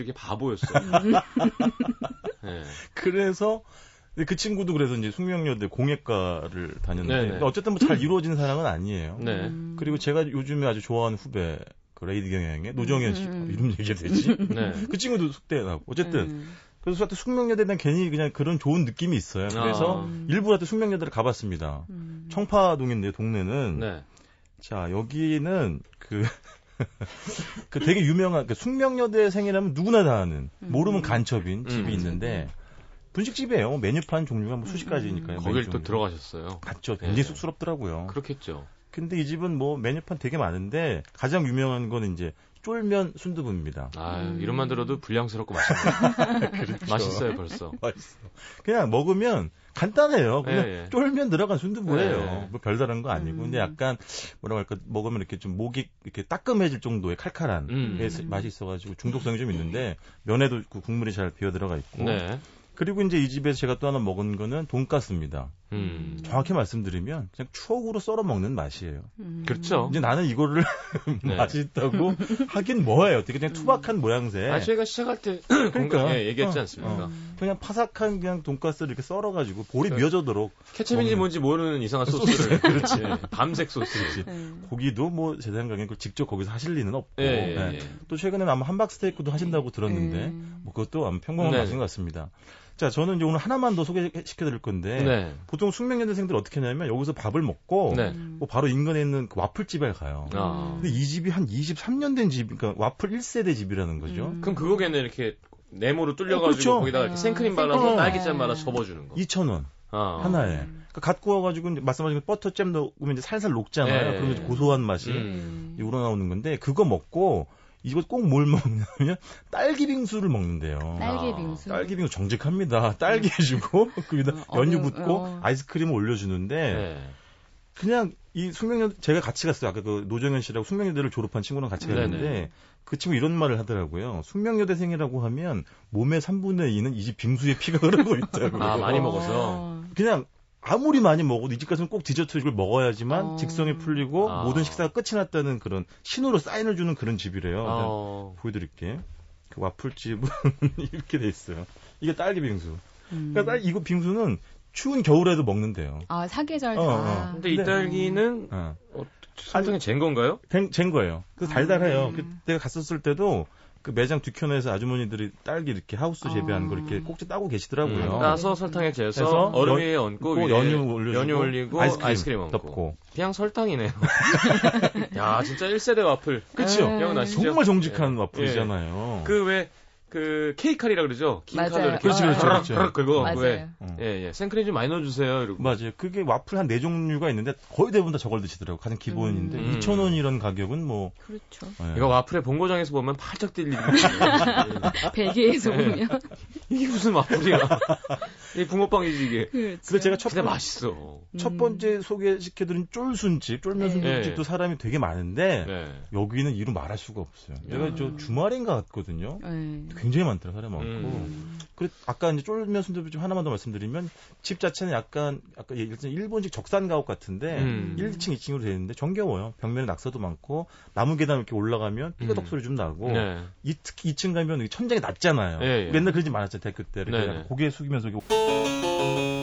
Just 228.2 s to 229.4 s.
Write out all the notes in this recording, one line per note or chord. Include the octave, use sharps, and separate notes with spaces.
A3 A#5
C#3
C#4
F3
C#3
C#3